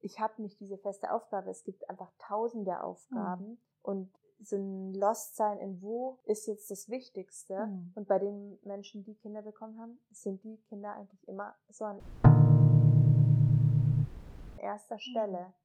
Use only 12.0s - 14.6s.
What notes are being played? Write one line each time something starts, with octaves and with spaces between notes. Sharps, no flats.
A#2 D3 D#3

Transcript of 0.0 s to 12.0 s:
ich habe nicht diese feste Aufgabe. Es gibt einfach tausende Aufgaben mhm. und so ein Lost-Sein in wo ist jetzt das Wichtigste. Mhm. Und bei den Menschen, die Kinder bekommen haben, sind die Kinder eigentlich immer so an